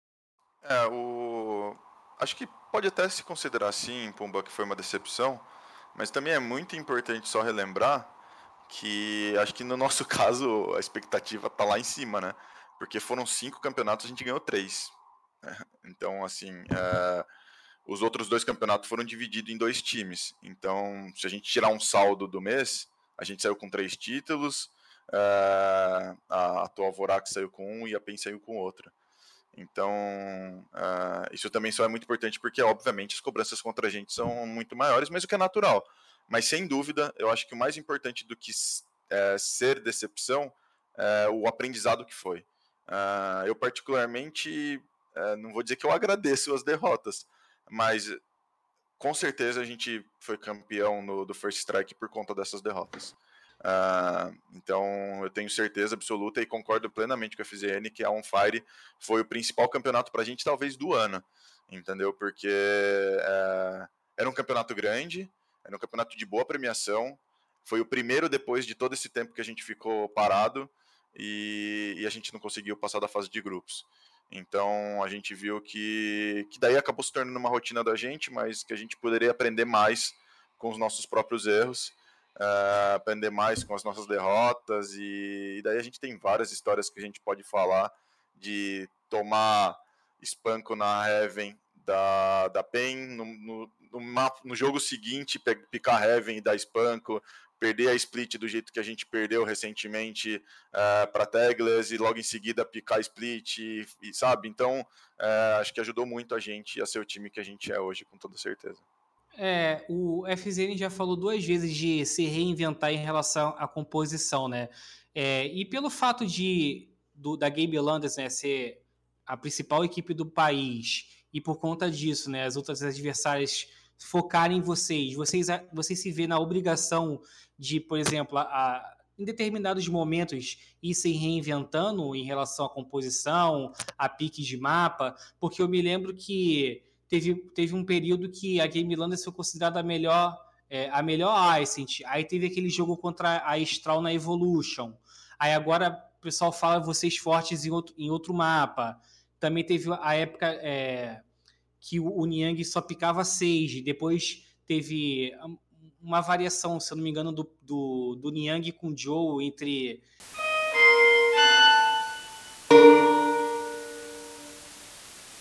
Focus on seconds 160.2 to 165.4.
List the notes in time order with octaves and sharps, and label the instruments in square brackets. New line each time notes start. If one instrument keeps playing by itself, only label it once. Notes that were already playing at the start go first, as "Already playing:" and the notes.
[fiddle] D#5
A#4 C6
A5 F#6
[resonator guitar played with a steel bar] D4 A#4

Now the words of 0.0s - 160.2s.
É, o. Acho que pode até se considerar assim, Pumba, que foi uma decepção, mas também é muito importante só relembrar que acho que no nosso caso a expectativa tá lá em cima, né? Porque foram cinco campeonatos, a gente ganhou três. Então, assim, é, os outros dois campeonatos foram divididos em dois times. Então, se a gente tirar um saldo do mês, a gente saiu com três títulos, é, a atual Vorax saiu com um e a PEN saiu com outro. Então, é, isso também só é muito importante porque, obviamente, as cobranças contra a gente são muito maiores, mas o que é natural. Mas, sem dúvida, eu acho que o mais importante do que ser decepção é o aprendizado que foi. Eu, particularmente, não vou dizer que eu agradeço as derrotas, mas com certeza a gente foi campeão no, do First Strike por conta dessas derrotas. Uh, então eu tenho certeza absoluta e concordo plenamente com a FZN que a On Fire foi o principal campeonato para a gente, talvez do ano, entendeu? Porque uh, era um campeonato grande, era um campeonato de boa premiação, foi o primeiro depois de todo esse tempo que a gente ficou parado e, e a gente não conseguiu passar da fase de grupos. Então a gente viu que, que daí acabou se tornando uma rotina da gente, mas que a gente poderia aprender mais com os nossos próprios erros, uh, aprender mais com as nossas derrotas, e, e, daí a gente tem várias histórias que a gente pode falar de tomar espanco na Heaven da, da PEN, no, no, no, no jogo seguinte picar Heaven e dar espanco, perder a split do jeito que a gente perdeu recentemente é, para Teglas e logo em seguida picar split, e, e sabe? Então, uh, acho que ajudou muito a gente a ser o time que a gente é hoje, com toda certeza. É, o FZN já falou duas vezes de se reinventar em relação à composição, né? É, e pelo fato de do, da Game Landers né, ser a principal equipe do país e por conta disso, né, as outras adversárias focar em vocês? Vocês, vocês se vê na obrigação de, por exemplo, a, a, em determinados momentos ir se reinventando em relação à composição, a piques de mapa? Porque eu me lembro que teve, teve um período que a Game Landers foi considerada a melhor, é, a melhor Ascent. Aí teve aquele jogo contra a Estral na Evolution. Aí agora o pessoal fala vocês fortes em outro, em outro mapa. Também teve a época é, que o, Niang só picava seis. Depois teve uma variação, se eu não me engano, do, do, do Niang com Joe entre